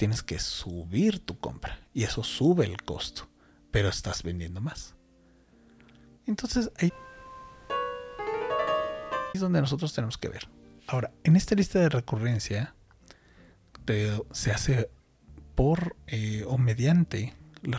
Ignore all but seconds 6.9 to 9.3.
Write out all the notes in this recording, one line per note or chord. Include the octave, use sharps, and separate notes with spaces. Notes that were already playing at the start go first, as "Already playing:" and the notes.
Already playing: C5
B4 C#5
G#4
A4
A#4
A4 B4
C#5 D#5
D5 E5
C#5 D#5
C5 D5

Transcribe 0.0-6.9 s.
tienes que subir tu compra y eso sube el costo, pero estás vendiendo más. Entonces ahí